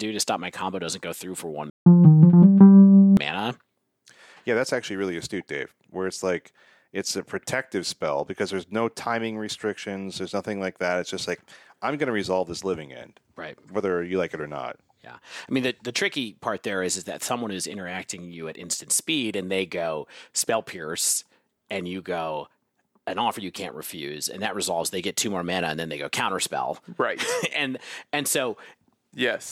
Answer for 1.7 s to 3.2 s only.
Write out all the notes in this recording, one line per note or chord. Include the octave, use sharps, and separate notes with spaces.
F3
D#3
F3
F3
G3
G3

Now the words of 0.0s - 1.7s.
do to stop my combo doesn't go through for one